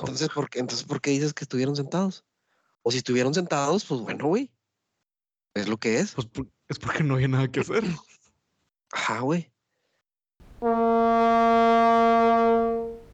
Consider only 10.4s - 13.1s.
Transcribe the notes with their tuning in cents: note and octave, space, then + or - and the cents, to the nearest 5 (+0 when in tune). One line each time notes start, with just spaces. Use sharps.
A#3 -25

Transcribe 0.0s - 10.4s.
Entonces, ¿por qué, entonces, ¿por qué dices que estuvieron sentados? O si estuvieron sentados, pues bueno, güey. Es lo que es. Pues es porque no había nada que hacer. Ajá, güey.